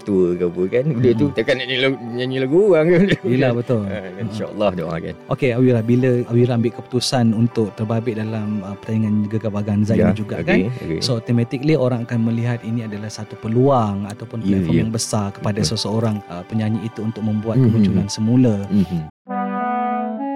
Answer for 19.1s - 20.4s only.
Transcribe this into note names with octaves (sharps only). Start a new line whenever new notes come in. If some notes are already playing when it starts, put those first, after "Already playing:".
G3 B3
A3
A3
C#4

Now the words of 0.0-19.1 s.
tour ke apa kan Benda tu takkan nyanyi lagu, nyanyi lagu orang kan Yelah betul. ha, InsyaAllah doakan Okey Awira bila Awira ambil keputusan untuk terbabit dalam uh, pertandingan Gegar Baganza Ya, ini juga okey, kan. okey. So automatically orang akan melihat ini adalah satu peluang ataupun Ya, platform ya. yang besar kepada Betul. seseorang uh, penyanyi itu untuk membuat Mhm. kemunculan semula. Mhm.